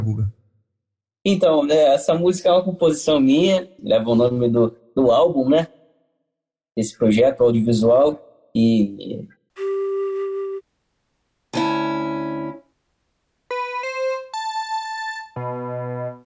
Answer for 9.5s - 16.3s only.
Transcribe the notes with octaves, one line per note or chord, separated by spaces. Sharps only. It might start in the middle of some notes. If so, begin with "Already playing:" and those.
G4
D2 C#4 E4
B4
C5
A5
B2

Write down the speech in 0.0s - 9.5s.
Guga? Então, né, essa música é uma composição minha, leva o nome do, do álbum, né? Desse projeto audiovisual. E